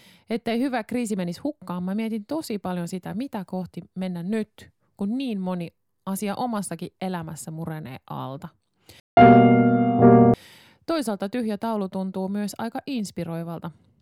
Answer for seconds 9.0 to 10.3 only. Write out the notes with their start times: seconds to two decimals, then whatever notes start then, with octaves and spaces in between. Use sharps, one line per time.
9.17 B2 G3 A#3 F5
9.98 B2 G3 A#3